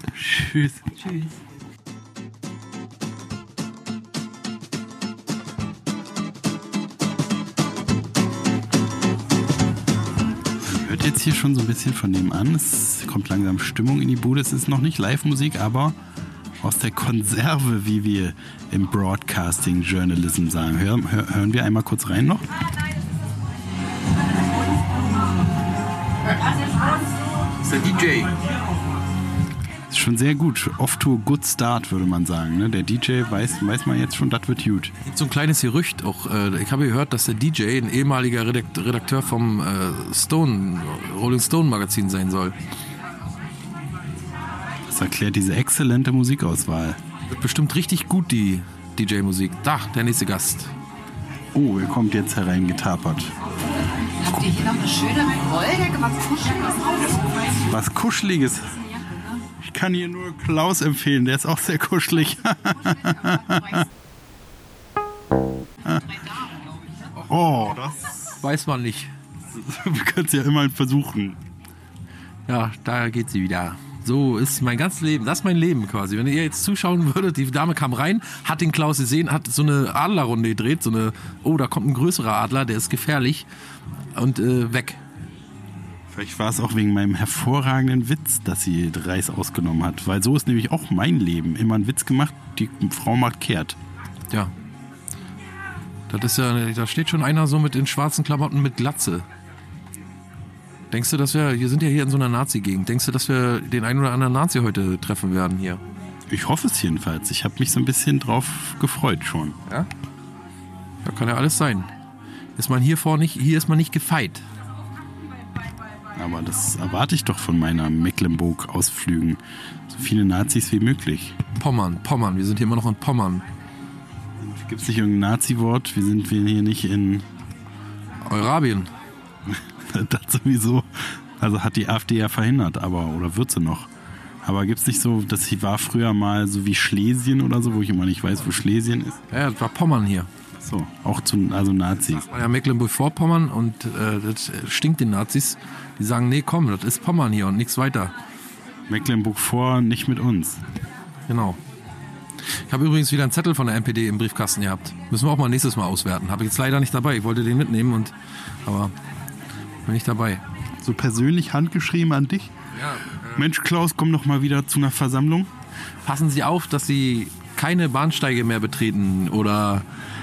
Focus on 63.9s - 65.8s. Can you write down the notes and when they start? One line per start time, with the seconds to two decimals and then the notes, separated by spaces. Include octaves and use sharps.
64.97 G#4
65.32 C2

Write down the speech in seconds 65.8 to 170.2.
oh, das Weiß man nicht. wir können es ja immer versuchen. Ja, da geht sie wieder. So ist mein ganzes Leben. Das ist mein Leben quasi. Wenn ihr jetzt zuschauen würdet, die Dame kam rein, hat den Klaus gesehen, hat so eine Adlerrunde gedreht, so eine, oh, da kommt ein größerer Adler, der ist gefährlich und äh, weg. Vielleicht war es auch wegen meinem hervorragenden Witz, dass sie Reis ausgenommen hat. Weil so ist nämlich auch mein Leben. Immer ein Witz gemacht, die Frau macht kehrt. Ja. Das ist ja, da steht schon einer so mit den schwarzen Klamotten mit Glatze. Denkst du, dass wir, wir sind ja hier in so einer Nazi-Gegend, denkst du, dass wir den einen oder anderen Nazi heute treffen werden hier? Ich hoffe es jedenfalls. Ich habe mich so ein bisschen drauf gefreut schon. Ja? Ja, kann ja alles sein. Ist man hier vor nicht, hier ist man nicht gefeit. Aber das erwarte ich doch von meiner Mecklenburg-Ausflügen. So viele Nazis wie möglich. Pommern, Pommern, wir sind hier immer noch in Pommern. Gibt es nicht irgendein Nazi-Wort? Wir sind wir hier nicht in. Eurabien. das sowieso. Also hat die AfD ja verhindert, aber. Oder wird sie noch. Aber gibt es nicht so, dass sie war früher mal so wie Schlesien oder so, wo ich immer nicht weiß, wo Schlesien ist? Ja, das war Pommern hier. So, auch zu, also Nazis. War ja Mecklenburg-Vorpommern und äh, das stinkt den Nazis. Die sagen, nee, komm, das ist Pommern hier und nichts weiter. Mecklenburg vor, nicht mit uns. Genau. Ich habe übrigens wieder einen Zettel von der NPD im Briefkasten gehabt. Müssen wir auch mal nächstes Mal auswerten. Habe ich jetzt leider nicht dabei. Ich wollte den mitnehmen und aber bin nicht dabei. So persönlich handgeschrieben an dich. Ja, Mensch, Klaus, komm noch mal wieder zu einer Versammlung. passen Sie auf, dass Sie keine Bahnsteige mehr betreten oder